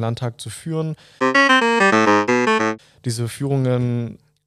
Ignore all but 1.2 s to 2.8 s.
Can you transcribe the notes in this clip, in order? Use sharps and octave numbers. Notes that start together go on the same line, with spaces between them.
C3
C#4
C4
A#3
G3
A2
G#2
B2
A3
A2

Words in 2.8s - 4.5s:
Diese Führungen